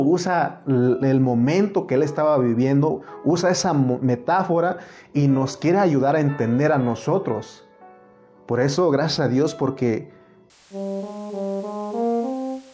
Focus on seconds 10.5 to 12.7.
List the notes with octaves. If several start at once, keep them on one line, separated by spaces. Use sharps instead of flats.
G3
G#3
G3
G#3
A#3
C4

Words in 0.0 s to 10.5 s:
usa el momento que él estaba viviendo, usa esa metáfora y nos quiere ayudar a entender a nosotros. Por eso, gracias a Dios, porque